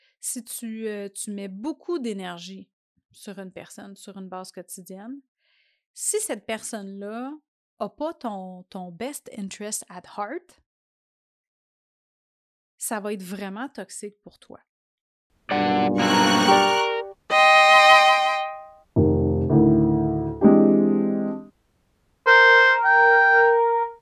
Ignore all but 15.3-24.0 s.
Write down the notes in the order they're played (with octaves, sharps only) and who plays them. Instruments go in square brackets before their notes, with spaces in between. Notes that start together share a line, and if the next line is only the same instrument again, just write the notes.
[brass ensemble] B1 G2 A#2 [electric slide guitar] D5 F#5
[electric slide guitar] A#3 C4 A4 [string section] A#5 C#6 F#6
[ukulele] G4 D5 [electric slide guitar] A#4
[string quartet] D#5 G5 C6
[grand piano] F1 D#3
D2 A2 D#3
E3 G#3 C4 D4 G4
[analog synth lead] A#4 [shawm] C5
[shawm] G5